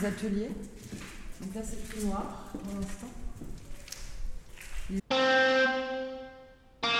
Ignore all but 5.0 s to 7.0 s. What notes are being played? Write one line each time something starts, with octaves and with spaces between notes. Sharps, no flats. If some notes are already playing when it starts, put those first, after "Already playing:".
C4
A#3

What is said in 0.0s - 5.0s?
ateliers. Donc là, c'est tout noir pour l'instant. Les